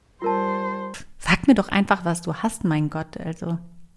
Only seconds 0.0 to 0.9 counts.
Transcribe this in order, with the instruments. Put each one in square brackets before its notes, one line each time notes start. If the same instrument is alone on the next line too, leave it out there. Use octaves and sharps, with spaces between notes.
[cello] G3 C5 [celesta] F4 A#4 A5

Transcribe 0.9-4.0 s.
sag mir doch einfach, was du hast, mein Gott. Also